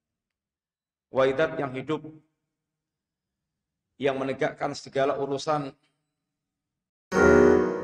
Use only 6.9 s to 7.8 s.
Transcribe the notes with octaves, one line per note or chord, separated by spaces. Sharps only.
E2 D#3 F#3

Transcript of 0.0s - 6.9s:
Waidat yang hidup yang menegakkan segala urusan.